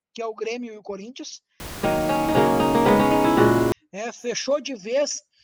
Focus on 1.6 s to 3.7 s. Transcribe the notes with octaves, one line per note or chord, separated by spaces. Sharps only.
D#3 F#3 A#3 D#4
C#4
D#4
C#3 F#3 A#3 C#4
D#4
A#3
C#3 G#3 B3
C#4
D#4
E4
A#2 G#3 F#4